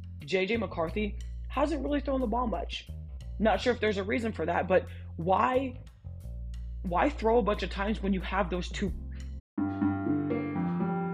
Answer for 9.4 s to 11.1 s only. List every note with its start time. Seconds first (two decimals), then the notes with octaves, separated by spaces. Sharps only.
9.58 G2
9.81 G2
10.06 D3
10.30 A#3
10.55 F2
10.80 G3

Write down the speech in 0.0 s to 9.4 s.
JJ McCarthy hasn't really thrown the ball much. Not sure if there's a reason for that, but why why throw a bunch of times when you have those two